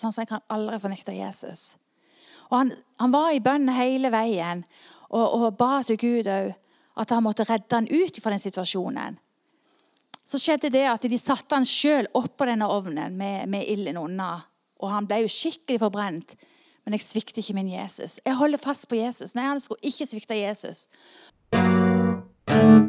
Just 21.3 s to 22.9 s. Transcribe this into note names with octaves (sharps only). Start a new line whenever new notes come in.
G2 F#3 A#3
G#2 D3 A3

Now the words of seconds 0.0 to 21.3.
Han sa jeg kan aldri fornekte Jesus. Og han, han var i bønn hele veien og, og ba til Gud òg at han måtte redde han ut fra den situasjonen. Så skjedde det at de satte han sjøl oppå denne ovnen med, med ilden unna. Og han ble jo skikkelig forbrent. Men jeg svikter ikke min Jesus. Jeg holder fast på Jesus. Nei, han skulle ikke svikte Jesus.